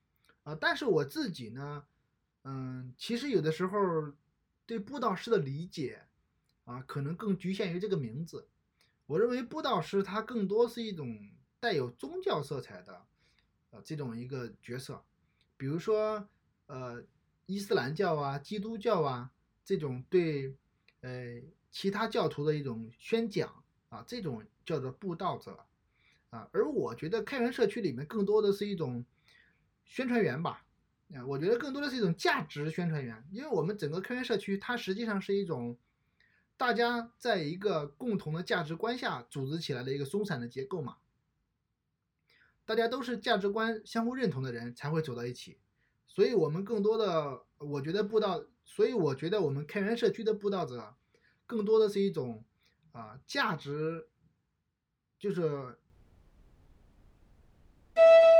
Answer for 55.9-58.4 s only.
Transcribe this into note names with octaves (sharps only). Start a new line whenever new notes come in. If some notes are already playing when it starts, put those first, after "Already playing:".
E5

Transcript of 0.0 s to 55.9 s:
啊，但是我自己呢，嗯，其实有的时候对布道师的理解，啊，可能更局限于这个名字。我认为布道师他更多是一种带有宗教色彩的，呃，这种一个角色，比如说，呃，伊斯兰教啊、基督教啊这种对，呃，其他教徒的一种宣讲啊，这种叫做布道者。啊，而我觉得开源社区里面更多的是一种宣传员吧，啊，我觉得更多的是一种价值宣传员，因为我们整个开源社区它实际上是一种大家在一个共同的价值观下组织起来的一个松散的结构嘛，大家都是价值观相互认同的人才会走到一起，所以我们更多的，我觉得布道，所以我觉得我们开源社区的布道者更多的是一种啊价值，就是。